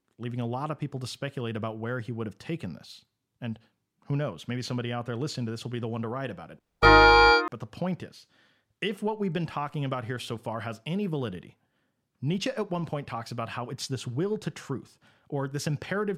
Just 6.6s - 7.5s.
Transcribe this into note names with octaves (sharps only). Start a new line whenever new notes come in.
G#1 D#4 F4 A#4 D#5 G#5